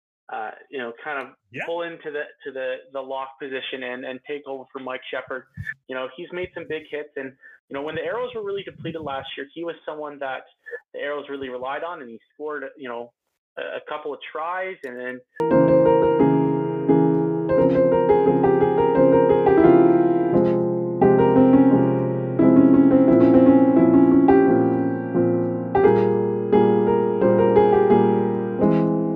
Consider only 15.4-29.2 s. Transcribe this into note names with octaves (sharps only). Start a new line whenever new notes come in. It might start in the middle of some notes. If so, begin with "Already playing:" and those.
Already playing: E3 A#3 A#4
C#3 E3 A#3 C5
C5
A#4
A#4
C#3 E3 A#3 G#4
C#3 E3 A#3 G#4
C5
C#3 F3 C4 A#4
C5
A#4
G#4
C#3 F3 C4 G#4
G4
G#4
A#4
C#3 F3 C4 C5
A#4
G#4
G4
E4
C#3 F3 C4 F4
C3 F3 G#3 C4
C3 F3 G#3 C4 G4
A#4
C4
C#4
C3 F3 G#3 C4
C3 F3 G#3 C4 E4
C#4
C#4
C4
A#2 F3 C4 E4
C#4
C4
C#4
A#2 F3 C4 E4
C#4
C#4
G4
A#2 F3 C4
A#2 F3 C4
G4
A#2 G3 A#3 G#4
A#2 G3 A#3 G#4
A#4
A#2 G3 A#3 C5
A#4
G#4
G4
A#2 G3 A#3 G#4
E3 G#3 C4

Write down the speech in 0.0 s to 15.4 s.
uh, you know, kind of yeah. pull into the to the the lock position and and take over for Mike Sheppard. You know, he's made some big hits, and you know, when the Arrows were really depleted last year, he was someone that the Arrows really relied on, and he scored, you know, a, a couple of tries, and then